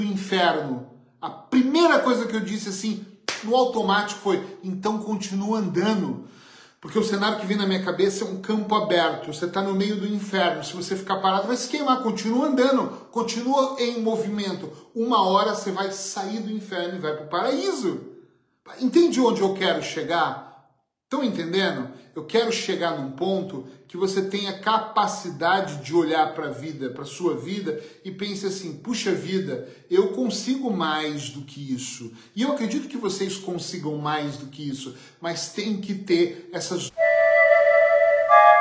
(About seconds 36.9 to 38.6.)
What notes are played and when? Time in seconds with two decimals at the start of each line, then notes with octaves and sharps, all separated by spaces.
36.98 D5 E5
38.28 D#5 F5 G#5 D6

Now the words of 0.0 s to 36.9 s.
inferno. A primeira coisa que eu disse assim, no automático foi, então continua andando. Porque o cenário que vem na minha cabeça é um campo aberto. Você está no meio do inferno. Se você ficar parado, vai se queimar. Continua andando. Continua em movimento. Uma hora você vai sair do inferno e vai para o paraíso. Entende onde eu quero chegar? Estão entendendo? Eu quero chegar num ponto que você tenha capacidade de olhar para a vida, para sua vida e pense assim: puxa vida, eu consigo mais do que isso. E eu acredito que vocês consigam mais do que isso, mas tem que ter essas